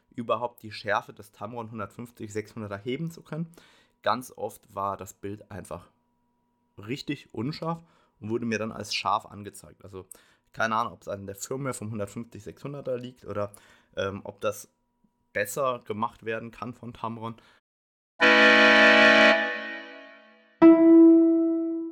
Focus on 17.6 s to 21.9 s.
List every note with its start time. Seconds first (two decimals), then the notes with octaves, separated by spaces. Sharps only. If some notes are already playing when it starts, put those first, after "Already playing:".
18.21 A3 C#4 E4 B4 D5 D#5
20.62 E4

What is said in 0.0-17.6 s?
überhaupt die Schärfe des Tamron 150-600er heben zu können. Ganz oft war das Bild einfach richtig unscharf und wurde mir dann als scharf angezeigt. Also keine Ahnung, ob es an der Firmware vom 150-600er liegt oder ähm, ob das besser gemacht werden kann von Tamron.